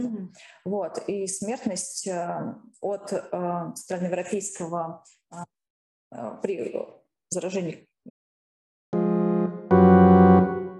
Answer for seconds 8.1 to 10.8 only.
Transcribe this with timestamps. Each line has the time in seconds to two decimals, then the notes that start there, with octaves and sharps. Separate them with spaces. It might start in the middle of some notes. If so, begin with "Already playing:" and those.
8.93 F3 G#3
9.71 F#2 F3 F#3 F#4 G4 B4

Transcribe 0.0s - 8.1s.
Mm-hmm. Вот, и смертность э, от э, центральноевропейского при заражении